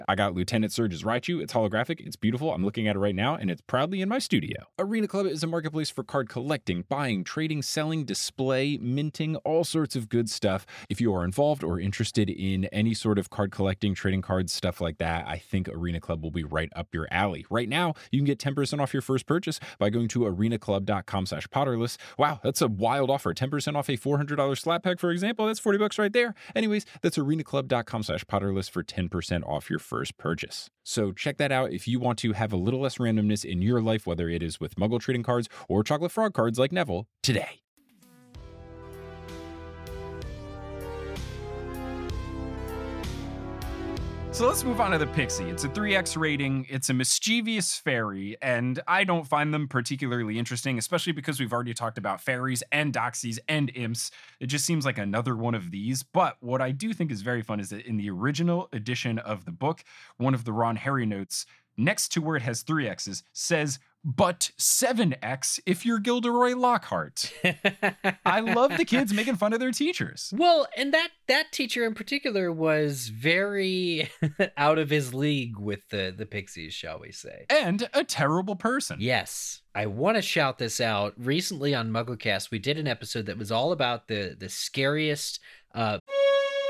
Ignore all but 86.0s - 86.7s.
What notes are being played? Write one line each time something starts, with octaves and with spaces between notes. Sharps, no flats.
C#5